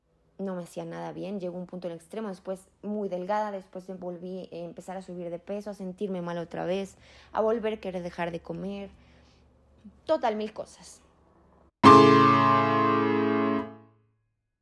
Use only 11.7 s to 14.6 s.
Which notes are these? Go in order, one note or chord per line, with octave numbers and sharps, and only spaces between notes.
A2 C#3 C6 D6